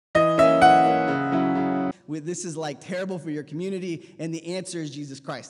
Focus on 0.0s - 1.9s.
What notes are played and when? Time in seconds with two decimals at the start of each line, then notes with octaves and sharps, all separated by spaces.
0.15 E3 D#5
0.38 A#3 C#4 E5
0.61 E3 F#5
0.84 A#3 C#4
1.08 C#3
1.32 F#3 C#4 E4
1.55 C#3